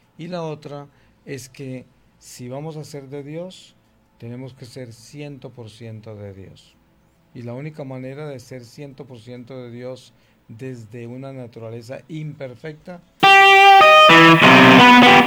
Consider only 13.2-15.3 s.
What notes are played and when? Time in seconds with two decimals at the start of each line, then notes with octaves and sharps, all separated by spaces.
13.24 G4
13.81 D#5
14.09 E3
14.42 B1 C3
14.78 B3 B4
15.03 B3 G4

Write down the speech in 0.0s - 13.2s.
Y la otra es que si vamos a ser de Dios, tenemos que ser 100% de Dios. Y la única manera de ser 100% de Dios desde una naturaleza imperfecta,